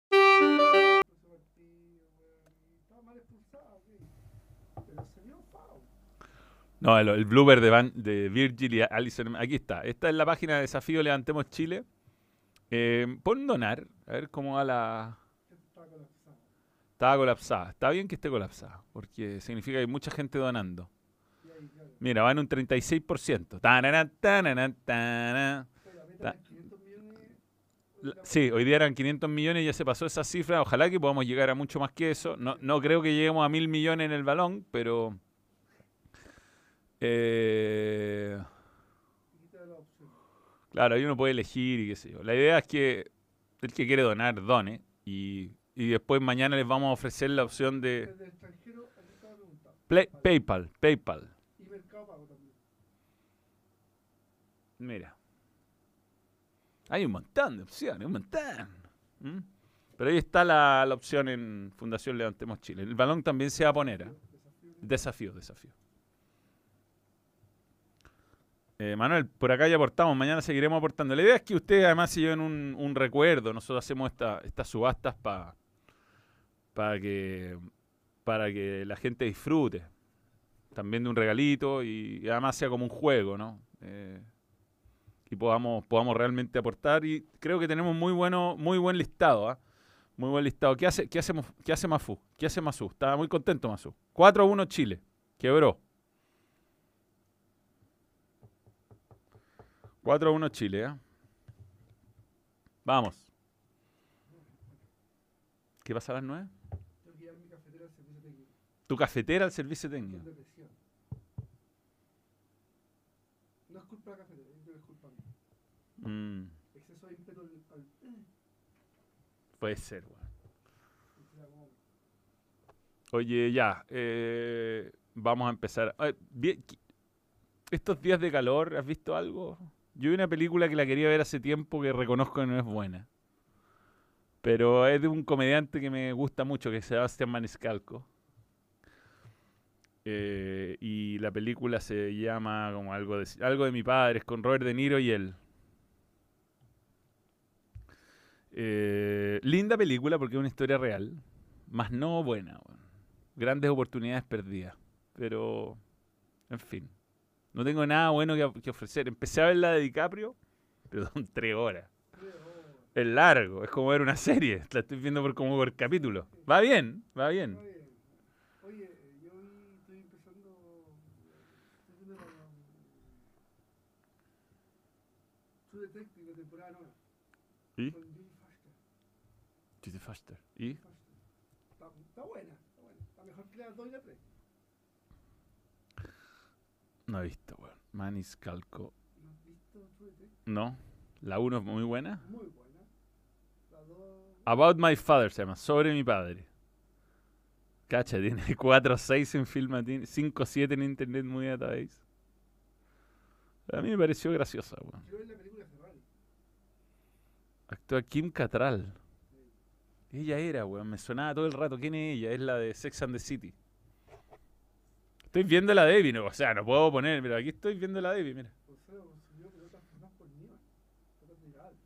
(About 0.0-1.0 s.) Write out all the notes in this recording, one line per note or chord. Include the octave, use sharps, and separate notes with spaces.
G4
D4
D5
G4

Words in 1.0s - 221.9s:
próximo partido, weón. Y estaba mal expulsado, ok. Pero se vio foul. No, el, el blooper de, Van- de Virgil y Allison. Aquí está. Esta es la página de Desafío Levantemos Chile. Eh, pon donar, a ver cómo va la. Estaba colapsada. Está bien que esté colapsada, porque significa que hay mucha gente donando. Y. Mira, va en un 36%. Tararán, tararán, tararán. Oye, la meta Ta- eran 500 millones. La- Sí, hoy día eran 500 millones, ya se pasó esa cifra. Ojalá que podamos llegar a mucho más que eso. No, no creo que lleguemos a mil millones en el balón, pero. eh, claro, ahí uno puede elegir y qué sé yo. La idea es que el que quiere donar, done. Y, y después mañana les vamos a ofrecer la opción de Desde el extranjero. Play- PayPal. PayPal. Y Mercado Pago también. Mira. Hay un montón de opciones, un montón. ¿Mm? Pero ahí está la, la opción en Fundación Levantemos Chile. El balón también se va a poner. ¿ah? Desafío. Desafío, desafío. Eh, Manuel, por acá ya aportamos, mañana seguiremos aportando. La idea es que ustedes además se lleven un, un recuerdo. Nosotros hacemos esta- estas subastas para para que que la gente disfrute también de un regalito y, además sea como un juego, ¿no? Eh, y podamos, podamos realmente aportar. Y creo que tenemos muy bueno, muy buen listado, ¿ah? Muy buen listado. ¿Qué hace, qué qué hace Mafu? ¿Qué hace Masu? Estaba muy contento Masu. 4-1 Chile. Quebró. 4-1 Chile, ¿eh? Vamos. ¿Qué pasa a las 9? Tengo que mi cafetera al servicio técnico. Tu cafetera al servicio técnico. No es culpa de la cafetera, es culpa mía. Mm, Exceso de ímpetu al. puede ser, weón. Oye, ya. eh, vamos a empezar. Ay, bien, qui- Estos días de calor, ¿has visto algo? Yo vi una película que la quería ver hace tiempo que reconozco que no es buena. Pero es de un comediante que me gusta mucho, que es Sebastián Maniscalco. Eh, y la película se llama como algo de, algo de mi padre, es con Robert De Niro y él. Eh, linda película porque es una historia real, más no buena. Grandes oportunidades perdidas. Pero, en fin. No tengo nada bueno que, que ofrecer. Empecé a ver la de DiCaprio, pero son tres horas. Es largo, es como ver una serie. La estoy viendo por como por capítulo. Va bien, va bien. Oye, eh, yo hoy estoy empezando. True Detective, temporada nueva. ¿Y? Con Jodie Foster. Jodie Foster. ¿Y? Está, buena, está buena. Está mejor que la 2 y la 3. No he visto, weón. Maniscalco. ¿No has visto True Detective? No. La 1 es muy buena. Muy buena. La 2. About My Father se llama. Sobre mi padre. Cacha, tiene 4 6 en Filmatin, 5 7 en Internet Movie Database. A mí me pareció graciosa, weón. Quiero ver la película Ferrari. Actúa Kim Cattrall. Ella era, weón. Me sonaba todo el rato. ¿Quién es ella? Es la de Sex and the City. Estoy viendo la Debbie, no, o sea, no puedo poner, pero aquí estoy viendo la Debbie, mira. Pelotas. Pelotas.